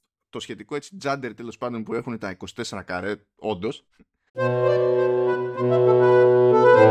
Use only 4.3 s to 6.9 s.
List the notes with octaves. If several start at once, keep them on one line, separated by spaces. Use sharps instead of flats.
B2 C5
C5
D5
C5
B4
B2 C5
E5
A4
B4
A4
B4
A2 C5